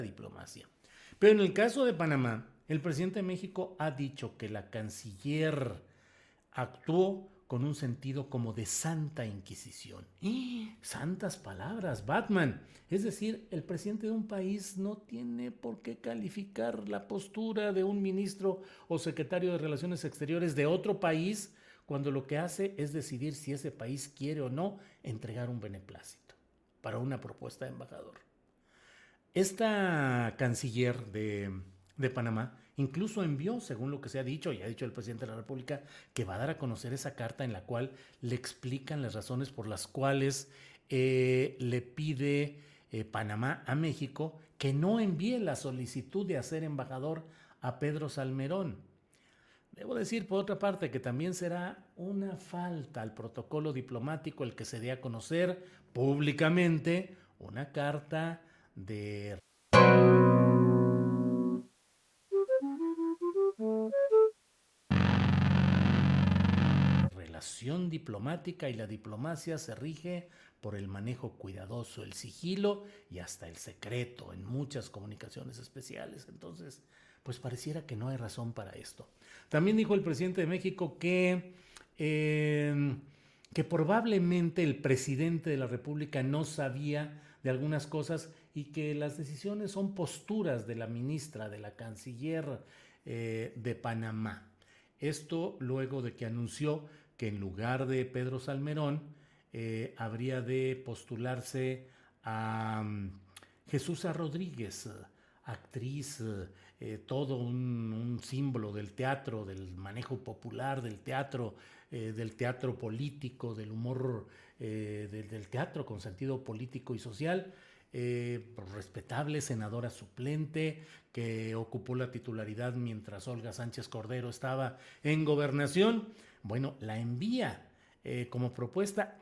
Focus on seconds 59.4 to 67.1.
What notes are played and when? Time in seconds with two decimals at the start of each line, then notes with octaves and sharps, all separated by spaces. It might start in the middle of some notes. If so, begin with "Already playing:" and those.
59.73 B2 F#3 C4
62.32 G4
62.48 C5
62.61 C#4
62.78 E4
62.96 E4
63.21 F4
63.34 G4
63.58 A3
63.91 C#5
64.10 A4
64.91 C#2 F#2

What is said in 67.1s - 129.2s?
relación diplomática y la diplomacia se rige por el manejo cuidadoso, el sigilo y hasta el secreto en muchas comunicaciones especiales. Entonces, pues pareciera que no hay razón para esto. También dijo el presidente de México que... Eh, que probablemente el presidente de la República no sabía de algunas cosas y que las decisiones son posturas de la ministra, de la canciller eh, de Panamá. Esto luego de que anunció que en lugar de Pedro Salmerón eh, habría de postularse a um, Jesús Rodríguez, actriz, eh, todo un, símbolo del teatro, del manejo popular del teatro, eh, del teatro político, del humor eh, del, teatro con sentido político y social. respetable senadora suplente que ocupó la titularidad mientras Olga Sánchez Cordero estaba en gobernación. Bueno, la envía como propuesta,